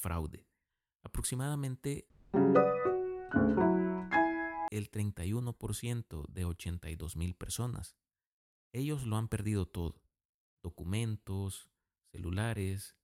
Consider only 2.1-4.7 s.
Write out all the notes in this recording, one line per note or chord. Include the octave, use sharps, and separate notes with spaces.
C#3 F#3 G3
B4 D5 F#5 D#6
F#4
D2 C#3 F#6
F#3 E4
E4 G#5 G#6 C7